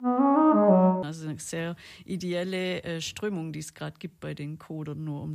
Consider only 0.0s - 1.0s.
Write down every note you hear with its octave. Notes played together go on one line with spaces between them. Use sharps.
B3
C#4
D#4
G#3
F#3